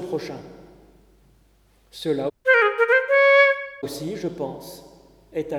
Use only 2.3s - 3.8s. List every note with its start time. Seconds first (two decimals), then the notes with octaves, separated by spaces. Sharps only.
2.46 C5
2.54 A#4
2.62 G#4
2.78 A#4
2.88 A#4
2.92 C5
3.09 C#5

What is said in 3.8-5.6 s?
aussi, je pense, est à